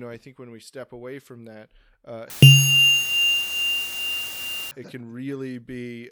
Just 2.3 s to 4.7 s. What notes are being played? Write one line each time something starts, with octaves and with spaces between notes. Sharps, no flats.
C#3 F7